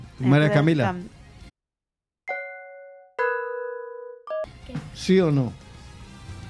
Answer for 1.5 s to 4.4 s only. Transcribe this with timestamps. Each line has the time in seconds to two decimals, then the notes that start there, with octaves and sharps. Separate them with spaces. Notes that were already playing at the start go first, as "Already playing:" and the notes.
2.28 C#5 F#5 C7
3.19 A#4 B4 B5 F#6 G#6
4.27 D#5 D6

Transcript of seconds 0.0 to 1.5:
María Camila. cam-